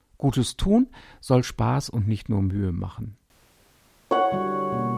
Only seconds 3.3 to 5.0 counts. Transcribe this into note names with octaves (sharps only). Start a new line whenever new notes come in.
E4 C#5 F#5
D3 G3 F#4
B2 A#3 C#4